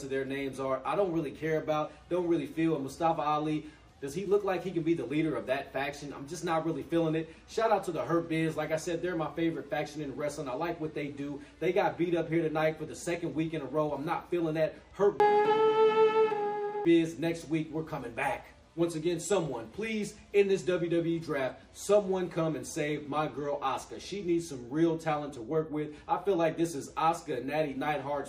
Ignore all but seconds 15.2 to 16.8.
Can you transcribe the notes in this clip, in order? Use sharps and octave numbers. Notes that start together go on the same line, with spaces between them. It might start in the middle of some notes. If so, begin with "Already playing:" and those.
Already playing: G#4
A4
G#4